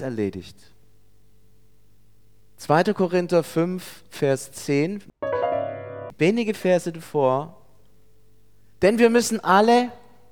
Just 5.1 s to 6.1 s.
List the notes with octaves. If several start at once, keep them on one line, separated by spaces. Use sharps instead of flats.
C#5 D#5
B4 C#5
D#5 F5
D5 E5